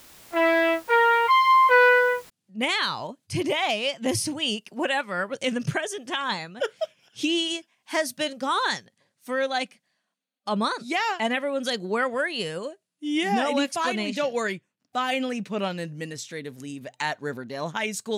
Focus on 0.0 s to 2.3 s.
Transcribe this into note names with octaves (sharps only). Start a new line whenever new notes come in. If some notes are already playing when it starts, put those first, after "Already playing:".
E4
A#4
C6
B4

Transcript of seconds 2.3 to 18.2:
now, today, this week, whatever, in the present time, he has been gone for like a month. Yeah. And everyone's like, where were you? Yeah, No he finally, explanation. don't worry, finally put on administrative leave at Riverdale High School.